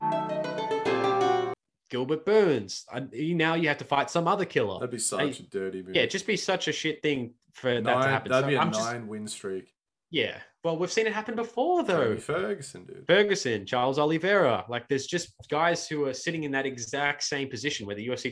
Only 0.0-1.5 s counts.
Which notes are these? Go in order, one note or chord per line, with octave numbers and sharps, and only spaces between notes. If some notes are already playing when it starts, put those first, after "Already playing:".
Already playing: D#3 F#3 A3
E5
D#5
B4
A4
A4
A#2 G3 C4 F4 G#4
G4
F#4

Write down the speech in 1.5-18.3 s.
Gilbert Burns. And now you have to fight some other killer. That'd be such a dirty move. Yeah, just be such a shit thing for that to happen. That'd So be a I'm nine just win streak. yeah. Well, we've seen it happen before though. Tony Ferguson, dude. Ferguson, Charles Oliveira. Like there's just guys who are sitting in that exact same position where the UFC